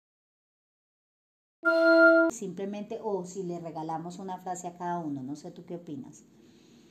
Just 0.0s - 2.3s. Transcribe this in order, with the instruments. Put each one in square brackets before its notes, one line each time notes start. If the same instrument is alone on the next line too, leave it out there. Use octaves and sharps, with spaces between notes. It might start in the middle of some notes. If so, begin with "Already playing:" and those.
[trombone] E4 [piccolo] F6